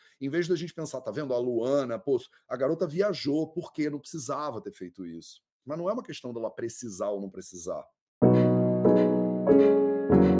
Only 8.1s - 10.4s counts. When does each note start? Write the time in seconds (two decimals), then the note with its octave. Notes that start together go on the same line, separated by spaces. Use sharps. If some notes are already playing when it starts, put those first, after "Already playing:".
8.22 B2 F#3 B3 D#4 F#4
8.85 F#3 B3 D#4 G#4
9.47 G#3 C#4 G#4 C#5
10.09 E2 C#3 F#3 A#3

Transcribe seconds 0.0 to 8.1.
Em vez da gente pensar, tá vendo, a Luana, pô, a garota viajou porque não precisava ter feito isso. Mas não é uma questão dela precisar ou não precisar.